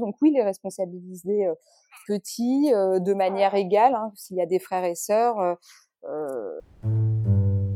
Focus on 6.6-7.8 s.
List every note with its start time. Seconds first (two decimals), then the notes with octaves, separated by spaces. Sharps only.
6.83 A2
7.25 G2